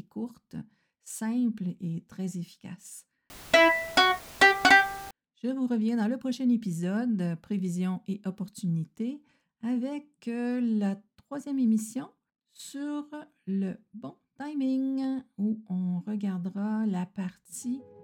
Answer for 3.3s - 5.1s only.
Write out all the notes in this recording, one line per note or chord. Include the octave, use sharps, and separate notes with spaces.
E4
F#4
G4
F#4
G4